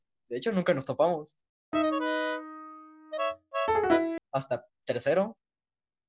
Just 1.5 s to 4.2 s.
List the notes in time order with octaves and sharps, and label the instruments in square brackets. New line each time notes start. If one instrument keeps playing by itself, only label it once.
[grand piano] D#4 [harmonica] E5
[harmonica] D#5
C#5
B4 D#5
D#5
C#5 E5
C#5 E5
[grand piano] A4
G#4
F#4
[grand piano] E4 [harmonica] B4 D#5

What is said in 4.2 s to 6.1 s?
Hasta tercero.